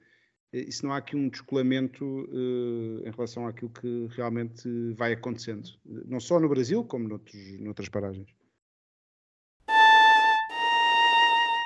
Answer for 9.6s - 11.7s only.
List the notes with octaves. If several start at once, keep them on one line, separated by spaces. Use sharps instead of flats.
A5
A#5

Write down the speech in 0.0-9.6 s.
e se não há aqui um descolamento em relação àquilo que realmente vai acontecendo, não só no Brasil, como noutros, noutras paragens.